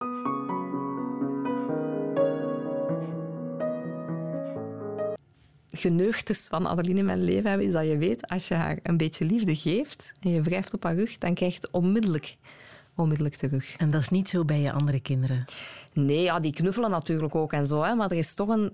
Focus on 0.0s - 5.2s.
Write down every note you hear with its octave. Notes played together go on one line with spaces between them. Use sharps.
B3 D#6
C#3 C#6
F#3 B5
C#3
B3
C#3
B3 B4
D#3
G#3
D#3 C#5
B3
D#3
E3
E3
B3
B3 D#5
E3
E3
C#4
A2
G#3
D#5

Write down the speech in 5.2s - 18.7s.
geneugtes van Adeline in mijn leven hebben, is dat je weet, als je haar een beetje liefde geeft en je wrijft op haar rug, dan krijg je het onmiddellijk, onmiddellijk terug. En dat is niet zo bij je andere kinderen. Nee, ja, die knuffelen natuurlijk ook en zo, hè, maar er is toch een...